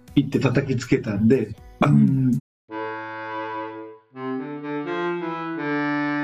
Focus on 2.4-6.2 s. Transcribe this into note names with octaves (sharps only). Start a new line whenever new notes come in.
A2
C3
D3
D3
F3
E3
D3